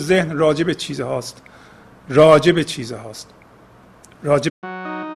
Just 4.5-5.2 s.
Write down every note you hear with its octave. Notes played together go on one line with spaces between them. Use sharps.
F#3
D#4